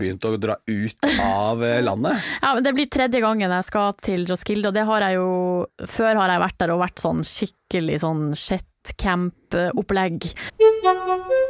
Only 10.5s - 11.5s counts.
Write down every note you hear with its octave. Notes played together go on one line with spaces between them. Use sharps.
A4
F#4
F#4
C5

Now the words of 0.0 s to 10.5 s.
begynt å dra ut av eh, landet. Ja, men Det blir tredje gangen jeg skal til Roskilde, og det har jeg jo Før har jeg vært der og vært sånn skikkelig sånn shitcamp-opplegg